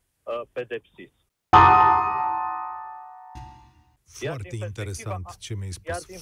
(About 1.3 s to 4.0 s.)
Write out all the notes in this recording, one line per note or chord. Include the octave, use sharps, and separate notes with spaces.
F#5 A5 A#5 C6 D6 D#6